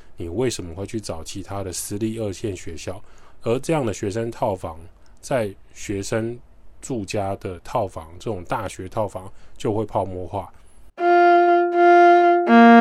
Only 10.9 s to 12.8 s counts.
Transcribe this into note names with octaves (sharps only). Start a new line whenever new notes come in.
F4
F4
A#3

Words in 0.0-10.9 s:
你为什么会去找其他的私立二线学校？而这样的学生套房在学生住家的套房，这种大学套房就会泡沫化。